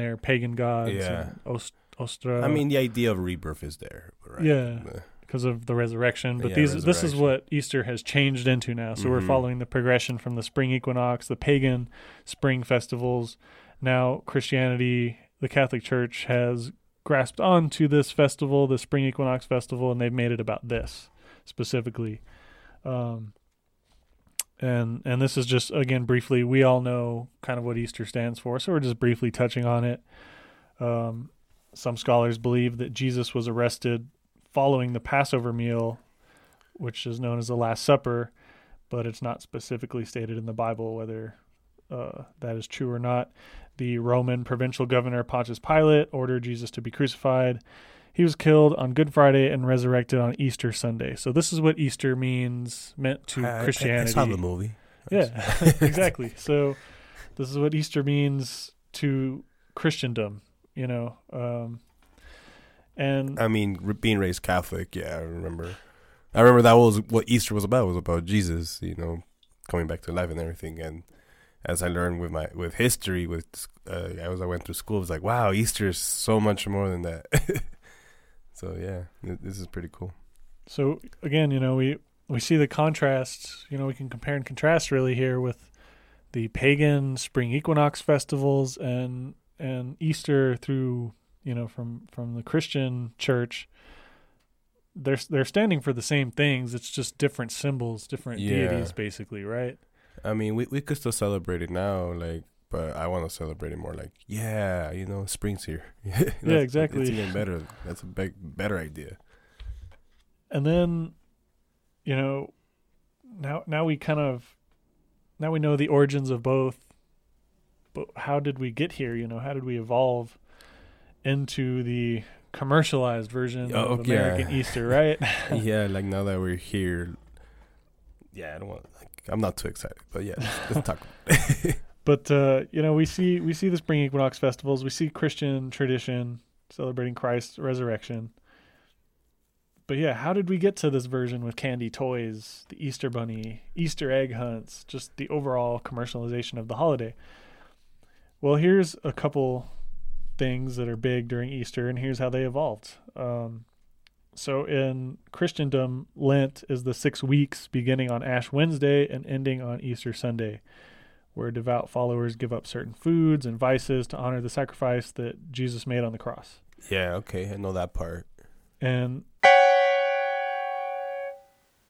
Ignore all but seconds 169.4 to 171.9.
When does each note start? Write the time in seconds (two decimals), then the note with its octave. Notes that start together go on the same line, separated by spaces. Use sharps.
169.43 C#5 F#5 G5 B6